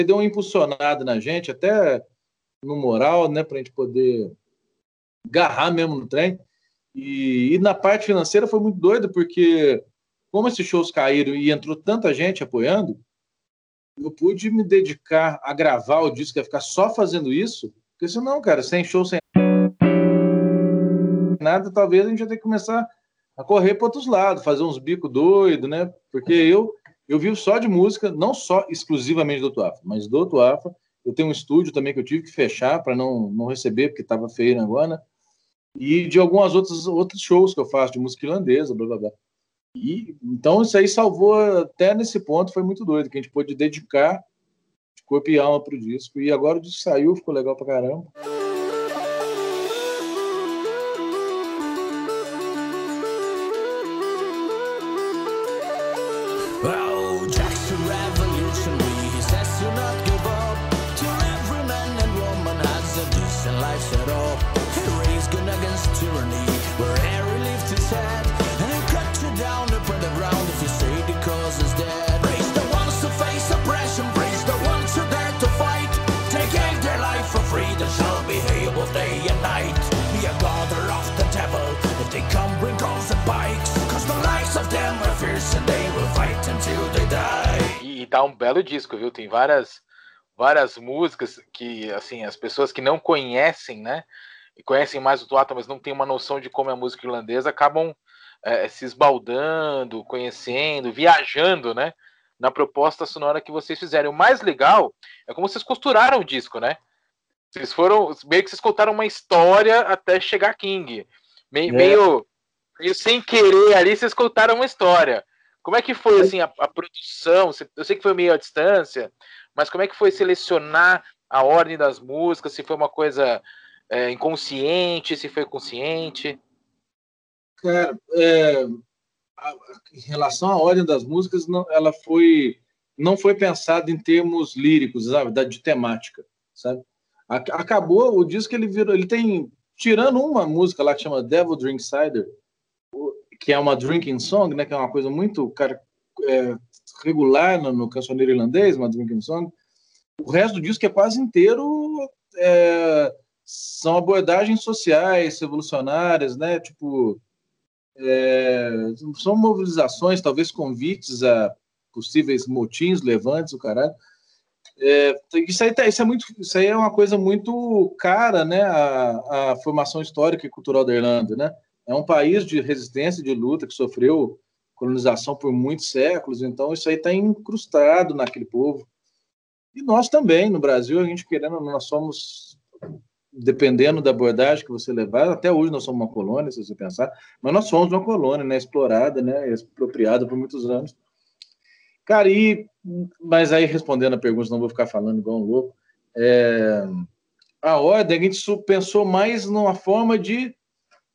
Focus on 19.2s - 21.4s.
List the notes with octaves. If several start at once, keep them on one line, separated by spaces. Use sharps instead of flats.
F#3 D4 B4 C#5
F3 F#3 D4 E4 G4 C#5